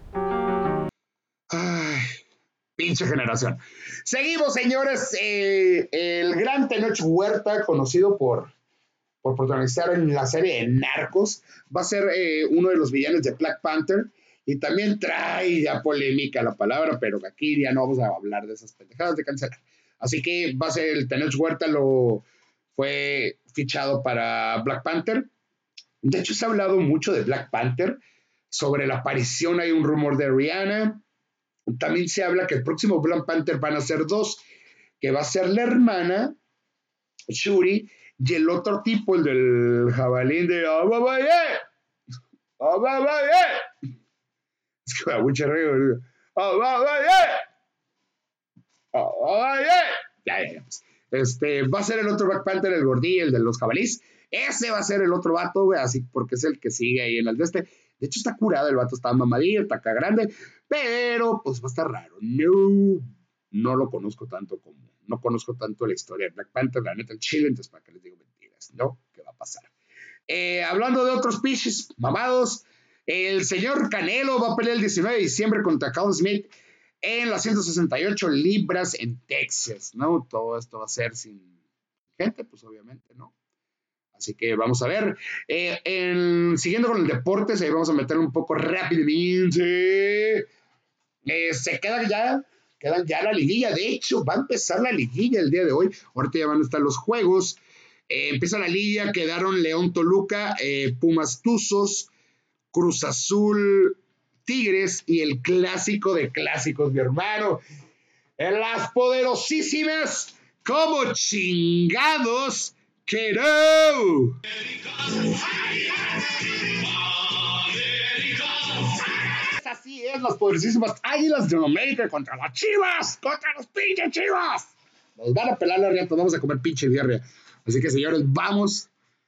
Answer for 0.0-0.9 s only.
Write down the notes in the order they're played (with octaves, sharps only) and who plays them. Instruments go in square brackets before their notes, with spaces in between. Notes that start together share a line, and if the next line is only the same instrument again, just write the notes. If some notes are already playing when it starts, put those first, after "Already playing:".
[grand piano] F#3 [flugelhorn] G4
[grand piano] A#3
F#3
D#3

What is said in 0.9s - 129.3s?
ay, pinche generación. Seguimos, señores. Eh, el gran Tenoch Huerta, conocido por, por protagonizar en la serie de Narcos, va a ser eh, uno de los villanos de Black Panther. Y también trae ya polémica la palabra, pero aquí ya no vamos a hablar de esas pendejadas de cancelar. Así que va a ser el Tenoch Huerta, lo fue fichado para Black Panther. De hecho, se ha hablado mucho de Black Panther. Sobre la aparición hay un rumor de Rihanna. También se habla que el próximo Black Panther van a ser dos, que va a ser la hermana, Shuri, y el otro tipo, el del jabalín de Ababaye. Ababaye. Es que me da mucha río. Este, va a ser el otro Black Panther, el gordillo, el de los jabalís. Ese va a ser el otro vato, así porque es el que sigue ahí en el de este. De hecho, está curado, el vato está mamadillo, está acá grande, pero pues va a estar raro. No, no lo conozco tanto como, no conozco tanto la historia de Black Panther, la neta, el chile, entonces para que les digo mentiras, ¿no? ¿Qué va a pasar? Eh, hablando de otros pitches mamados, el señor Canelo va a pelear el 19 de diciembre contra Carl Smith en las 168 libras en Texas, ¿no? Todo esto va a ser sin gente, pues obviamente, ¿no? Así que vamos a ver. Eh, siguiendo con el deporte, ahí vamos a meter un poco rápidamente. Eh, se quedan ya, quedan ya la liguilla. De hecho, va a empezar la liguilla el día de hoy. Ahorita ya van a estar los juegos. Eh, empieza la liguilla, quedaron León Toluca, Pumas Tuzos, Cruz Azul, Tigres y el clásico de clásicos, mi hermano. En las poderosísimas, como chingados, que no. Así es, las poderosísimas águilas de América contra las chivas, contra los pinches chivas. nos van a pelar la riata, vamos a comer pinche birria. Así que señores, vamos.